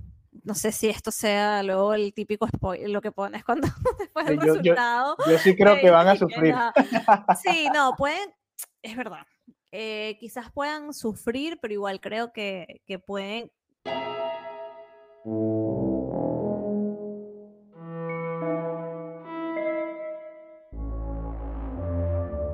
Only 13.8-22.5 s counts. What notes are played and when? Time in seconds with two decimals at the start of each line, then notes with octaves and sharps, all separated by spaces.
13.86 G#4 E5 G5 A#5
15.26 A2
15.65 C2
16.08 E1
16.41 G#3
17.78 E3
18.09 C#7
18.41 D#4 E5
19.21 E4
19.56 D#5 C7
20.72 A1 C#4
21.54 C4
21.76 F2 D5
22.28 D2